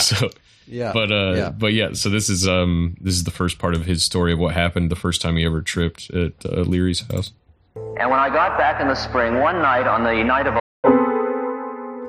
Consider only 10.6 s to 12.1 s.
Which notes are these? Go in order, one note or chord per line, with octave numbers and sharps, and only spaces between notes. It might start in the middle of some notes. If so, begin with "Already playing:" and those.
B3 C4 G#4 A4 B4 C5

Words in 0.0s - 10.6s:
So, Yeah. But uh Yeah. but yeah, so this is um this is the first part of his story of what happened the first time he ever tripped at uh, Leary's house. And when I got back in the spring, one night on the night of a